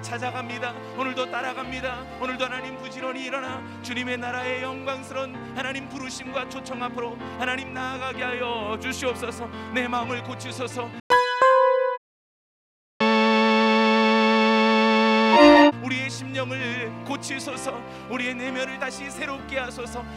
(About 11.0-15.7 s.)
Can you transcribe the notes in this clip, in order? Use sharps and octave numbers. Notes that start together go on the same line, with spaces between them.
B4 B5 G#6
C5
A3 C#5 A5
D4 F4 A#5